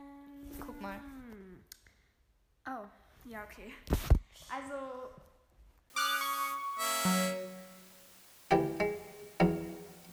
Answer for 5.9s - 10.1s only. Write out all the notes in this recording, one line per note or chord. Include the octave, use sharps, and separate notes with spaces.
C#4 D6 D#6 F6 F#6
C#6
A#3 C#4 E5
F#3
D2 E3 G4
G#3
E2 F#3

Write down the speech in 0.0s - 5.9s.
Guck mal. Oh, ja, okay. Also,